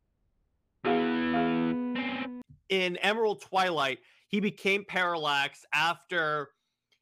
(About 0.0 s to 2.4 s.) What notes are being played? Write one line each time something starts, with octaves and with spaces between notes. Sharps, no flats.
E2 E3 B3 F#4 G#4 F5
G#4 F5
C4 C#4